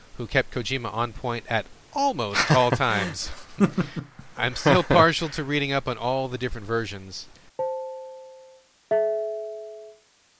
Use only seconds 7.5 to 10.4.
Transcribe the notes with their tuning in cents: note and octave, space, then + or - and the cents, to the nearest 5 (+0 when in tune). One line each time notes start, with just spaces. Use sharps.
C5 +0 A5 +0
G#4 +45 E5 +0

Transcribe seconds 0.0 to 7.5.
who kept Kojima on point at almost all times. I'm still partial to reading up on all the different versions.